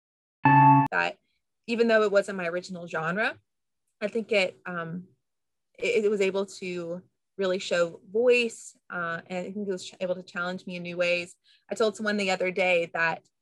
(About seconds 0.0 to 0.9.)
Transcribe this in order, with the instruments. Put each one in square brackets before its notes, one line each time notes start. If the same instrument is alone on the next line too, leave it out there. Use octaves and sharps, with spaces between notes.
[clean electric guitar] C#3 [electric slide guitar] A5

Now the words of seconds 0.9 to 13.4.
that even though it wasn't my original genre, I think it um, it, it was able to really show voice. Uh, and I think it was able to challenge me in new ways. I told someone the other day that